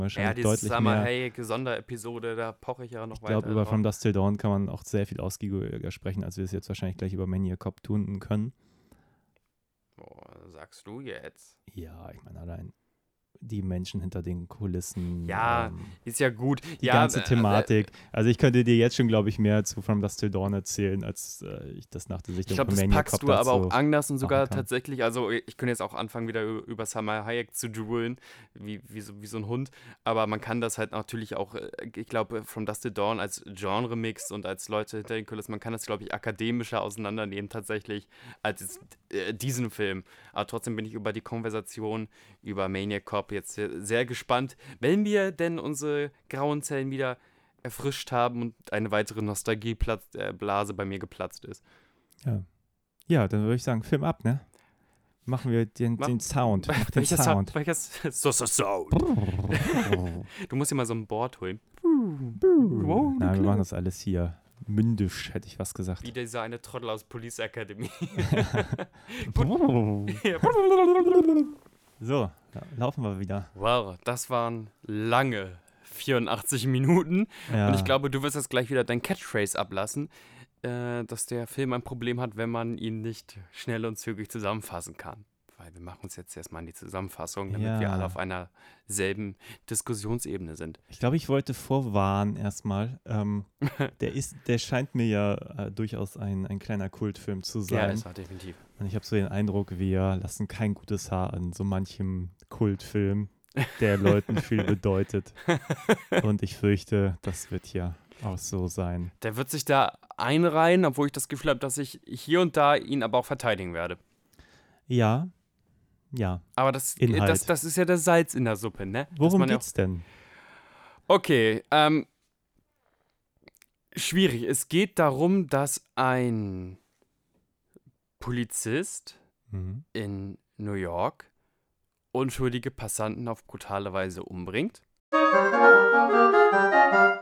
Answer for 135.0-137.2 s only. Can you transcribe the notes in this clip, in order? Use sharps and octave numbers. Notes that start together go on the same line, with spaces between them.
D#4 C#5
C#5
G3 C5
C5
A#3 C#4 F4 C#5
A#4
G3
A#3 C#4
G#4
A#3 G4
F4 G#4
G3 G5
C#4 F4 D#5
G3 F5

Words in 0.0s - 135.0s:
Wahrscheinlich ja, diese deutlich Summer mehr. Hayek Sonderepisode, da poche ich ja noch ich weiter. Ich glaube, über From Dust to Dawn kann man auch sehr viel ausgiebiger sprechen, als wir es jetzt wahrscheinlich gleich über Maniac Cop tun können. Boah, sagst du jetzt? Ja, ich meine, allein die Menschen hinter den Kulissen. Ja, ähm, ist ja gut. Die ja, ganze äh, Thematik. Äh, also ich könnte dir jetzt schon, glaube ich, mehr zu From Dust Till Dawn erzählen, als äh, ich das nach der Sichtung von Maniac packst du aber auch anders und sogar tatsächlich, also ich könnte jetzt auch anfangen, wieder über Summer Hayek zu droolen, wie, wie, so, wie so ein Hund, aber man kann das halt natürlich auch, äh, ich glaube, From Dust Till Dawn als Genre-Mix und als Leute hinter den Kulissen, man kann das, glaube ich, akademischer auseinandernehmen tatsächlich, als äh, diesen Film. Aber trotzdem bin ich über die Konversation über Maniac Cop jetzt sehr gespannt, wenn wir denn unsere grauen Zellen wieder erfrischt haben und eine weitere Nostalgieblase äh, bei mir geplatzt ist. Ja. Ja, dann würde ich sagen, Film ab, ne? Machen wir den, Mach, den Sound. Mach den Sound. Welches so, so, Sound. du musst dir mal so ein Board holen. Nein, wir machen das alles hier. Mündisch, hätte ich was gesagt. Wie dieser eine Trottel aus Police Academy. so, laufen wir wieder. Wow, das waren lange 84 Minuten. Ja. Und ich glaube, du wirst jetzt gleich wieder dein Catchphrase ablassen, äh, dass der Film ein Problem hat, wenn man ihn nicht schnell und zügig zusammenfassen kann weil wir machen uns jetzt erstmal in die Zusammenfassung, damit ja. wir alle auf einer selben Diskussionsebene sind. Ich glaube, ich wollte vorwarnen erstmal. Ähm, der, ist, der scheint mir ja äh, durchaus ein, ein kleiner Kultfilm zu sein. Ja, ist er definitiv. Und ich habe so den Eindruck, wir lassen kein gutes Haar an so manchem Kultfilm, der Leuten viel bedeutet. Und ich fürchte, das wird ja auch so sein. Der wird sich da einreihen, obwohl ich das Gefühl habe, dass ich hier und da ihn aber auch verteidigen werde. Ja, Ja. Aber das, Inhalt. das, das ist ja das Salz in der Suppe, ne? Worum man ja geht's denn? Okay, ähm, schwierig. Es geht darum, dass ein Polizist Mhm. in New York unschuldige Passanten auf brutale Weise umbringt